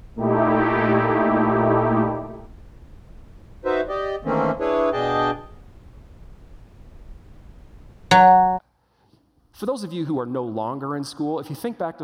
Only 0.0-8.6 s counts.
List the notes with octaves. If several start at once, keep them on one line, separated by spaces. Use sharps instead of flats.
A#2 A3 D#4 E4 G4
D#4 F#4 B4 C5 E5
G4 D5 D#5
D#3 E3 A3 A#3 C4 C#4
D4 E4 G#4 B4 C#5
B2 D4 G#4 D#5 G5 A5
F#3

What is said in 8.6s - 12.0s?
for those of you who are no longer in school, if you think back to